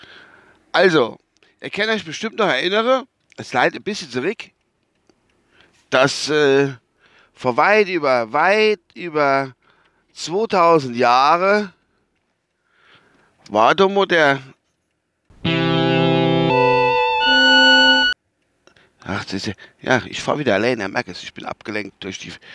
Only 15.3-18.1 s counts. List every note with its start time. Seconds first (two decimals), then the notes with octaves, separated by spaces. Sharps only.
15.46 C3 E3
16.50 B4 A5
17.26 C4 F#6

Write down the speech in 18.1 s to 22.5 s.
Ach, das ist, ja, ich fahre wieder alleine, merke es, ich bin abgelenkt durch die,